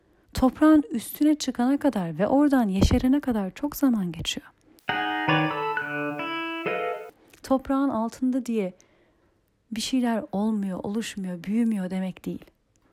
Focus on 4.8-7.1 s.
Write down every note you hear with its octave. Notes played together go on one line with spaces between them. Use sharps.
D#4 G#4 F#5
D#3 B4 C#5 D5
A4 B5 E6
D3 F#6
E4
G#4 A4 B4 D#5 F5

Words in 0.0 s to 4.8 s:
Toprağın üstüne çıkana kadar ve oradan yeşerene kadar çok zaman geçiyor.